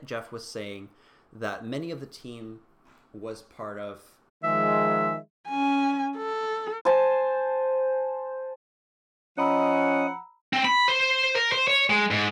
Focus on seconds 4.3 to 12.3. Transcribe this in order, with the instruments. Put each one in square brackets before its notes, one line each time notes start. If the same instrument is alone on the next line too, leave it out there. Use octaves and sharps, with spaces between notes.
[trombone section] D#3 F3 G#3 [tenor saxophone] E5
[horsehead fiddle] C#4 G#5
A4
[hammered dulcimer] C5 G#5 A5
[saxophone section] F3 F#5 [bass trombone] C#4 [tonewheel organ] D#5 [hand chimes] A#5 B5 E6
[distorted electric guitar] C4
B5
C5
A#4
C5
C#5
G#3
G#2